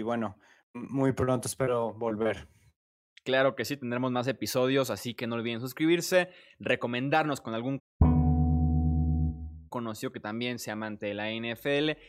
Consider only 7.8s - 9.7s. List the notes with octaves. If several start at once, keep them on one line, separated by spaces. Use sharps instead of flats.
D#2 D3 A3 B3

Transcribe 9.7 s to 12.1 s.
conocido que también sea amante de la NFL